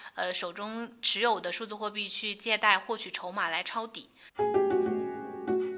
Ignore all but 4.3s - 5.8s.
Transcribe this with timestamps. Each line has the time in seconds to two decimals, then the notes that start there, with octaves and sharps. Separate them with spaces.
4.39 G#4
4.54 G4
4.70 F#4
4.86 F#4
5.47 F#4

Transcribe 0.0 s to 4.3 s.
呃手中持有的数字货币去借贷获取筹码来抄底。